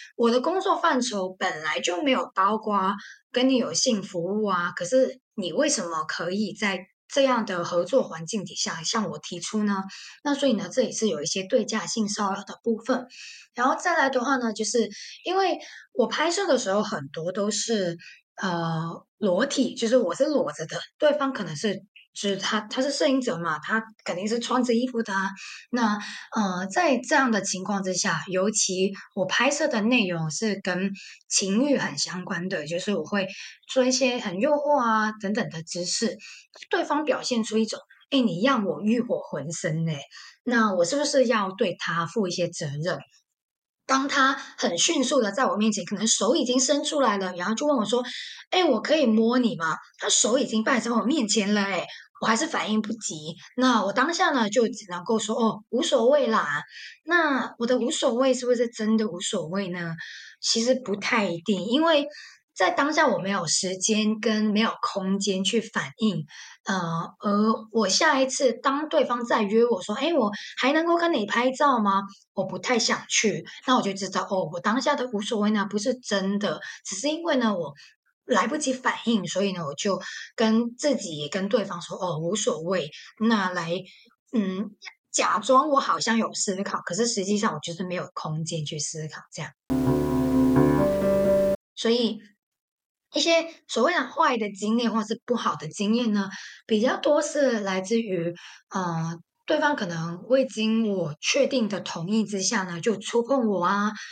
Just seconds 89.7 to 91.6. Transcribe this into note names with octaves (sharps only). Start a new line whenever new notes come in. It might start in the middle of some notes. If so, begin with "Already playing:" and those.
Already playing: D2 C3
D2
C3
C3
D2
G3
G3
G3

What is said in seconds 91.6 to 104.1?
所以。一些所谓的坏的经验或是不好的经验呢，比较多是来自于，呃，对方可能未经我确定的同意之下呢，就触碰我啊，